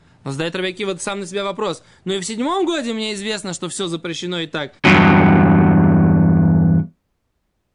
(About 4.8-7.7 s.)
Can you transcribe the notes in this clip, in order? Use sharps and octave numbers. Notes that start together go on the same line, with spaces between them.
E2 G2 F#3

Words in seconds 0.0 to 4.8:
Но задает Рабиаки вот сам на себя вопрос. Ну и в седьмом годе мне известно, что все запрещено и так.